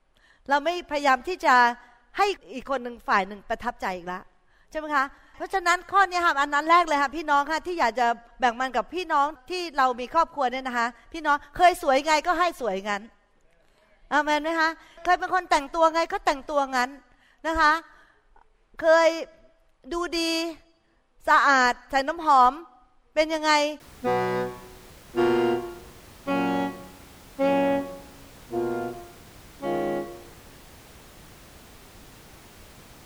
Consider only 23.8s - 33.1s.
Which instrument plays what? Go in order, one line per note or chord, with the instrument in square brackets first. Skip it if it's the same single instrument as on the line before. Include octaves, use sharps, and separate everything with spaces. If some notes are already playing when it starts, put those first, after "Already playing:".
[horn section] B2 F#3 B3
B2 A#3 F4
A#2 F#3 C#4
A#2 F#3 C#4
B2 A#3 F4
D#3 G#3 C#4 F4